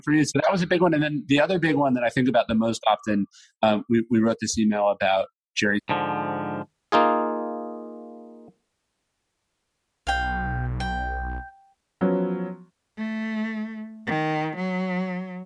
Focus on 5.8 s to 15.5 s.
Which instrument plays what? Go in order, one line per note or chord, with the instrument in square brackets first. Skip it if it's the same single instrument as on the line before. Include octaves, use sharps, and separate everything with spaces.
[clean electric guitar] G#2 D3 F3
[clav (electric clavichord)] A#3 D#4 F4 G#4
[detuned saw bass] B1 [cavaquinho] F5 G5
[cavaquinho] G5
[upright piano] F3 F#3 B3 C#4
[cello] A3
D#3
F#3